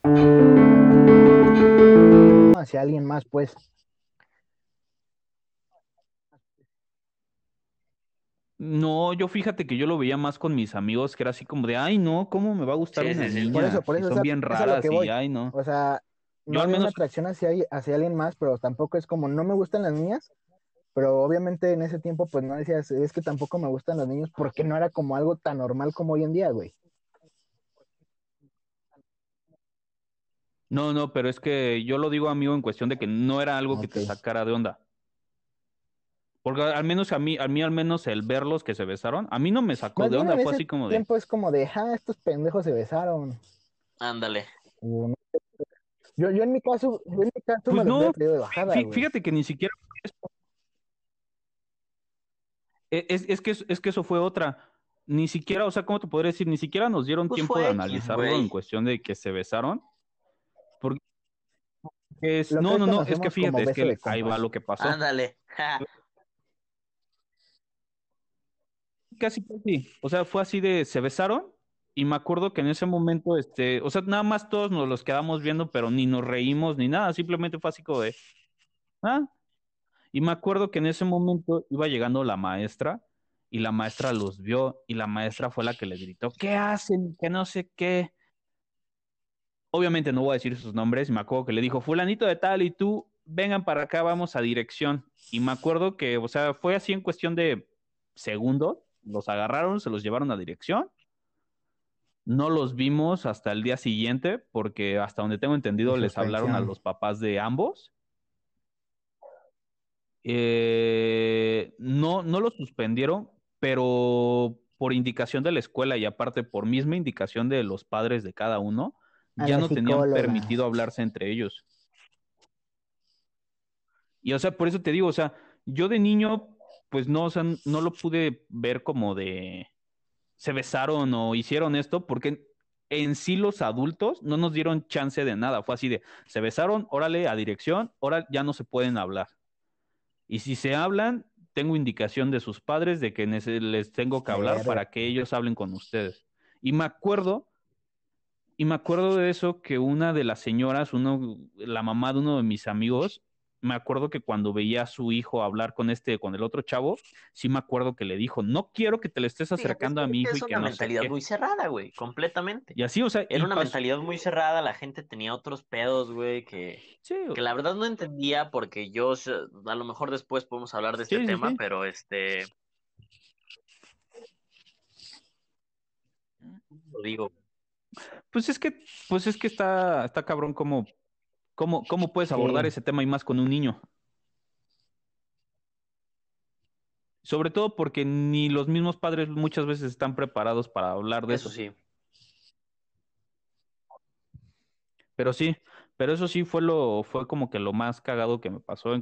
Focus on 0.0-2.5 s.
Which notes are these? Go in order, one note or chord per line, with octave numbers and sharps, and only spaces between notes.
D3
D3
C4
A3
D3
D3
A3
A3
A3
A3
A3
E3
E3
E3